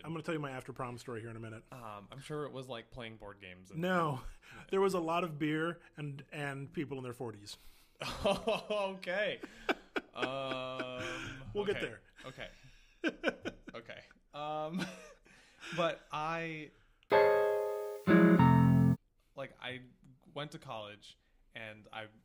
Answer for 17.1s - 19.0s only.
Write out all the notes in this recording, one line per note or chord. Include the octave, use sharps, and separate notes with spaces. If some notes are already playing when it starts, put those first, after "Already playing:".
G#4 C5 C#5 D#5 A5
F3 F#3 G#3 E4 D5
F2 C3 A3 A#5